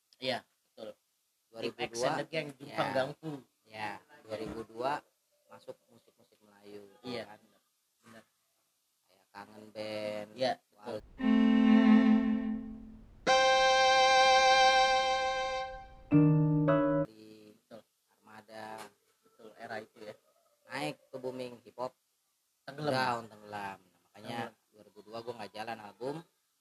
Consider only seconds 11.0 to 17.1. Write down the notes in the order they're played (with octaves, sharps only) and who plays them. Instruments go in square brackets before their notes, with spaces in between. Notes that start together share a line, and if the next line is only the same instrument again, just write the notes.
[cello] A3 C4
[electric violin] C5 G5
[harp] D#3 D4 E7
C#5 E5 B5 D#6 E6 F#6